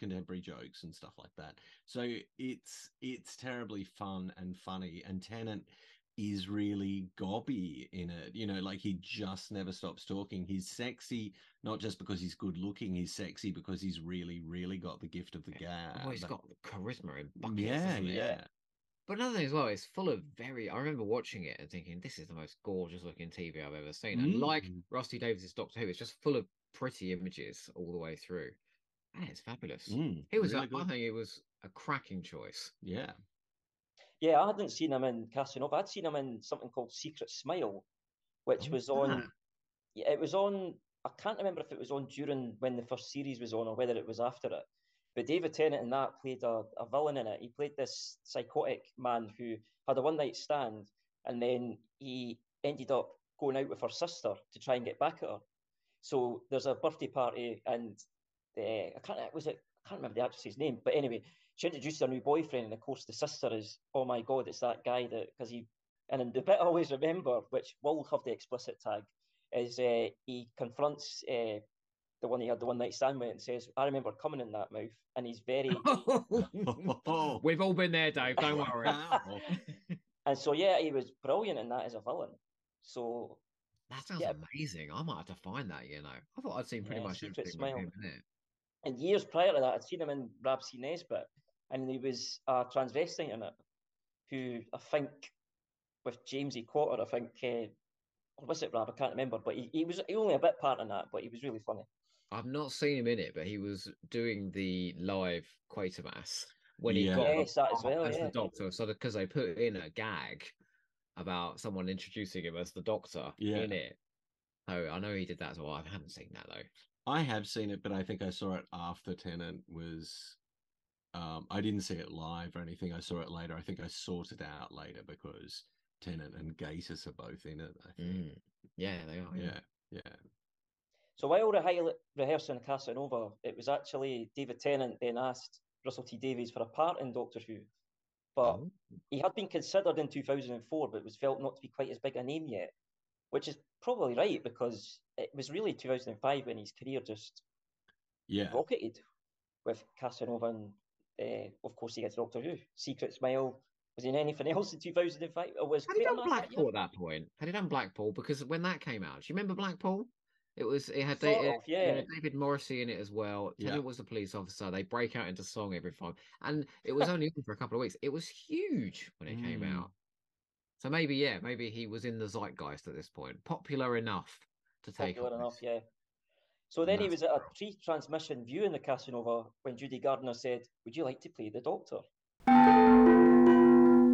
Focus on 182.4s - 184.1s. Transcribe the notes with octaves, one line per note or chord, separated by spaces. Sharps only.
B3 G5
A5
A4 G5
B3
F4
B3
F4
B3
B3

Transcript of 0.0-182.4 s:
contemporary jokes and stuff like that. So it's it's terribly fun and funny. And Tennant is really gobby in it. You know, like he just never stops talking. He's sexy, not just because he's good looking. He's sexy because he's really, really got the gift of the gab. Oh, he's got charisma in buckets. yeah, yeah, But another thing as well, it's full of very. I remember watching it and thinking, this is the most gorgeous looking TV I've ever seen. And like Mm. Rusty Davies's Doctor Who, it's just full of pretty images all the way through. And it's fabulous. Mm, It was, really a, I think it was a cracking choice. yeah. Yeah, I hadn't seen him in Casanova. I'd seen him in something called Secret Smile, which Oh, was on. ah. Yeah, it was on. I can't remember if it was on during when the first series was on or whether it was after it. But David Tennant in that played a, a villain in it. He played this psychotic man who had a one night stand and then he ended up going out with her sister to try and get back at her. So there's a birthday party and the I can't was it I can't remember the actress's name, but anyway, she introduced her new boyfriend, and of course the sister is, oh my god, it's that guy that because he and then the bit I always remember, which will have the explicit tag, is uh, he confronts uh, the one he had the one night stand with and says, I remember coming in that mouth, and he's very We've all been there, Dave. Don't worry. And so yeah, he was brilliant in that as a villain. So That sounds Yeah. amazing. I might have to find that, you know. I thought I'd seen pretty Yeah, much everything with him in it. And years prior to that, I'd seen him in Rab C. Nesbitt, and he was a transvestite in it, who I think with Jamesie Cotter, I think, uh, or was it Rab? I can't remember, but he, he was he only a bit part in that, but he was really funny. I've not seen him in it, but he was doing the live Quatermass when he Yeah. got Yes, that as well, as yeah. the doctor. So because they put in a gag about someone introducing him as the doctor Yeah. in it. So I know he did that as well. I haven't seen that though. I have seen it, but I think I saw it after Tennant was. Um, I didn't see it live or anything. I saw it later. I think I sorted out later because Tennant and Gatiss are both in it. I think. Mm. Yeah, they are. Yeah, yeah. So while rehe- rehearsing Casanova, it was actually David Tennant then asked Russell T Davies for a part in Doctor Who, but Oh. he had been considered in 2004, but was felt not to be quite as big a name yet, which is probably right because it was really 2005 when his career just Yeah. rocketed with Casanova and uh, of course he gets Doctor Who, Secret Smile. Was he in anything else in 2005? Or was Had he done Quatermass that Blackpool at that point? Had he done Blackpool? Because when that came out, do you remember Blackpool? It was it had Sort Da- of, yeah. David Morrissey in it as well. Yeah. Tennant was the police officer. They break out into song every time, and it was only on for a couple of weeks. It was huge when it came Mm. out. So maybe yeah, maybe he was in the zeitgeist at this point, popular enough to take Popular enough, this. yeah. So then he was at a pre-transmission viewing the Casanova when Julie Gardner said, "Would you like to play the Doctor?"